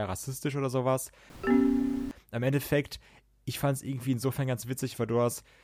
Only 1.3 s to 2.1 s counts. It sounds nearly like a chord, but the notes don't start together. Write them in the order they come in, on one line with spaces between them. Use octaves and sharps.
G4 B3 C#4